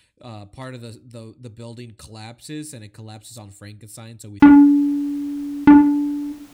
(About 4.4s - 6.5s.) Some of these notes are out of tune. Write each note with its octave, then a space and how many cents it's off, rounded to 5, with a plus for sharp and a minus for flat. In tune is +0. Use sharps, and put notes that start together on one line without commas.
D4 -40
D4 -20